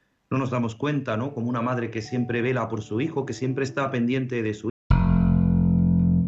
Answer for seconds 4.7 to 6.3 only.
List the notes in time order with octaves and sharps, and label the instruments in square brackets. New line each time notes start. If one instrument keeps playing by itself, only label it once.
[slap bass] F1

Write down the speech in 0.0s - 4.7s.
no nos damos cuenta, ¿no? Como una madre que siempre vela por su hijo, que siempre está pendiente de su